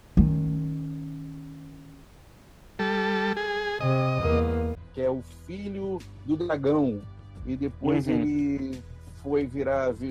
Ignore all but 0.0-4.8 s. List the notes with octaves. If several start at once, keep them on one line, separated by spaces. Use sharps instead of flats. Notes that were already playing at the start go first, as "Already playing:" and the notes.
D#3 C#4
G3 A4
G#4
C3 D#5
E2 A#3